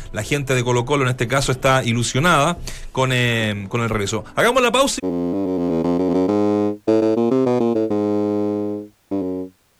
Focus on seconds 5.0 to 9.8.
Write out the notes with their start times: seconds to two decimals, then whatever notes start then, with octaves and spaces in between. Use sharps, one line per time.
5.03 F#2
5.10 F2
5.33 G2
5.46 F#2
5.58 F2
5.70 E2
5.84 F2
5.99 F#2
6.09 F2
6.14 F#2
6.28 G#2
6.88 A2
7.02 A2
7.16 A#2
7.31 C3
7.46 B2
7.60 A#2
7.75 A2
7.90 G#2
9.11 G2
9.22 F#2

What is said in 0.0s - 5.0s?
la gente de Colo Colo en este caso está ilusionada con, eh, con el regreso. Hagamos la pausa